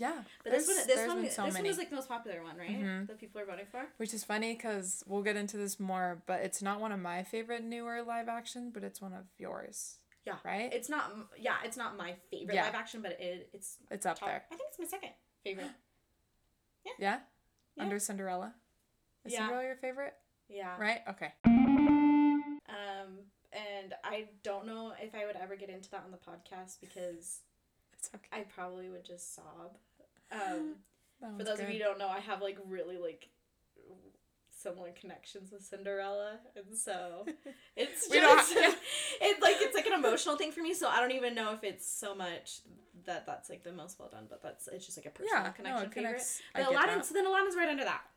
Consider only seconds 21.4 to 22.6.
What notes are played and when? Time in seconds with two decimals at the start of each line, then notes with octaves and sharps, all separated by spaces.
21.46 A#3
21.57 C4
21.68 C#4
21.78 D4
21.89 D4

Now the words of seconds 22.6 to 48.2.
Um, and I don't know if I would ever get into that on the podcast because It's okay. I probably would just sob. Um, for those of you who don't know, I have like really like similar connections with Cinderella, and so it's just it's like it's like an emotional thing for me. So I don't even know if it's so much that that's like the most well done, but that's it's just like a personal Yeah, no, connection it favorite. connects. I But Aladdin, that. so then Aladdin's right under that.